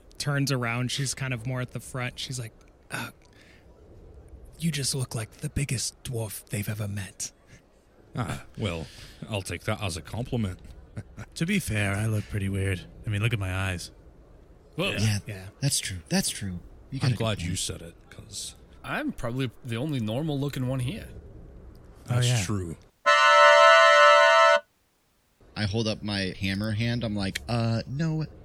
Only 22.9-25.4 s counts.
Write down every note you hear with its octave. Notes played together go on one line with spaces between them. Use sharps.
D5 E5 A#5 C6 E6 F#6